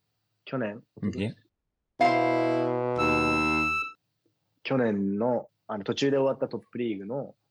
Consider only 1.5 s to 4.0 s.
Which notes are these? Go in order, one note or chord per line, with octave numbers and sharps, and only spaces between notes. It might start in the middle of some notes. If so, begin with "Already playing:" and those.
B2 E4 C5 F5
D#2 E6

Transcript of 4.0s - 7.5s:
去年のあの途中で終わったトップリーグの